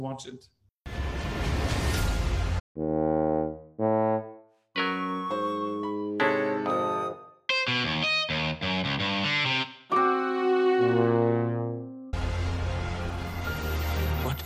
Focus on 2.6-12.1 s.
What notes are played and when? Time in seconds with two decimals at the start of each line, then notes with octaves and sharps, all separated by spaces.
2.77 D#2
3.79 A2
4.76 F#2 F#3 A#4 B4 C#6
5.31 G#2 C5
5.83 B5
6.20 C3 G#3 D4 E4 A4 C#5
6.66 G#1 F2 D#6
7.50 C5
7.68 B2
7.84 D#2
8.04 D#5
8.30 D#2
8.62 F#2
8.85 C#2
9.00 G2
9.24 D3
9.45 C3
9.92 C4 F#4 D6
10.80 A#2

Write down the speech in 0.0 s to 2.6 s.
watch it.